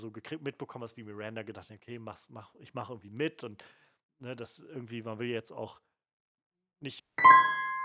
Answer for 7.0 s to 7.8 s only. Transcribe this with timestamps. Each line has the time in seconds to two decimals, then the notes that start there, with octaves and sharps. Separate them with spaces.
7.18 B6
7.24 C6
7.30 G#6